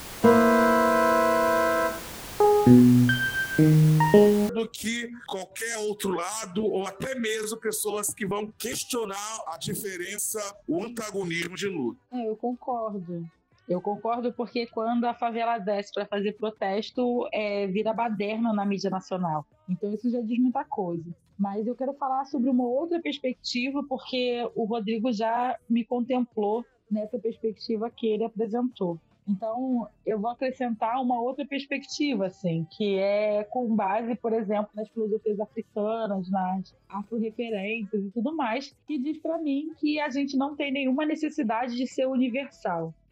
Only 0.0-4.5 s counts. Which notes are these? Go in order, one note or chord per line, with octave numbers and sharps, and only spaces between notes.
A#3 E4 B4 C5
G#4
B2
G6
D#3
A#5
G#3